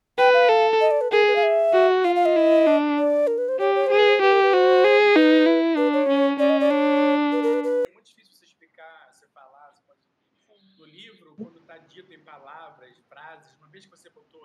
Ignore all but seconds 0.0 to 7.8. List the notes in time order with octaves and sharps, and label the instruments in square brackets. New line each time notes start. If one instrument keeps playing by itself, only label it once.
[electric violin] B4 [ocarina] G5
[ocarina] F5
[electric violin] A4
[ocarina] D#5
D5
B4
[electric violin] G#4 [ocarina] A#4
[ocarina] B4
F5
E5
[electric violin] F#4
[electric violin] F4 [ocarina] F5
[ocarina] F5
D#5
[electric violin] E4
D4
[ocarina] D5
A#4
B4
C5
[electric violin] G4 [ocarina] C#5
[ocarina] C#5
[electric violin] G#4 [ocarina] C5
[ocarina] B4
C5
[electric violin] G4 [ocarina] B4
[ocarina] A#4
B4
[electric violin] F#4 [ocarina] C5
[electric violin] G#4
[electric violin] D#4 [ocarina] B4
[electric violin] E4
[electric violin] D4 [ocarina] B4
[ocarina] C#5
[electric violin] C#4
[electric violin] C#4 [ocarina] D5
[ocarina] D#5
D5
[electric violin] D4 [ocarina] C#5
[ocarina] B4
A#4
B4
B4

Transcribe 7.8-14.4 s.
é muito difícil você explicar, você falar, você pode no livro, quando está dito em palavras, frases, uma vez que você botou